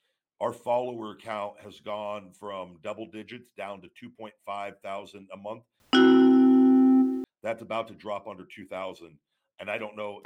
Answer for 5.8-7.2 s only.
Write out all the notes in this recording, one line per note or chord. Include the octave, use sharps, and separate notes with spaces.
C4 E4 F#4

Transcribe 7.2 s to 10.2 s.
That's about to drop under 2,000. And I don't know.